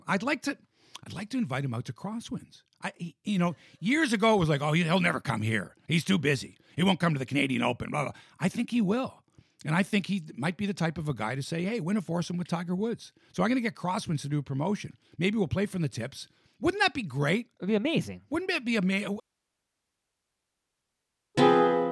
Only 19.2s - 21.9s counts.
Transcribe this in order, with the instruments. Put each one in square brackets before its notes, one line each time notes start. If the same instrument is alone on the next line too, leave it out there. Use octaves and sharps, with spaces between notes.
[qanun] F3 C4 B4 [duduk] G#4